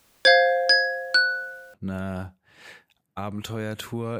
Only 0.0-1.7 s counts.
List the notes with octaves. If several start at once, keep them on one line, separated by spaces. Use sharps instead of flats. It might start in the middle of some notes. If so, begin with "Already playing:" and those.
C5 F5 G#6
G#6
F#6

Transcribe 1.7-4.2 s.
eine Abenteuertour